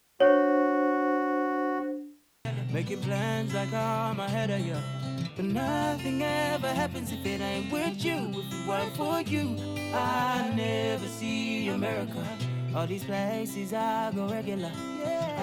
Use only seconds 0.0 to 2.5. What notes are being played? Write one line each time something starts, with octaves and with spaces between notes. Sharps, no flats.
D4 F#4 C5 C#5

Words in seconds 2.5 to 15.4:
making plans like I'm ahead of you. But nothing ever happens if it ain't with you. If it weren't for you, I never see America. All these places I go regular. Yeah.